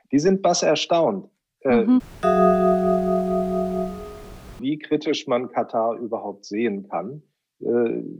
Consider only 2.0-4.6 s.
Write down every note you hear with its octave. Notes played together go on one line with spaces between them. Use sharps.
F#3 F#4 G#4 E5 F5 D#6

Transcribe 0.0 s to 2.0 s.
Die sind bass erstaunt, äh, mhm.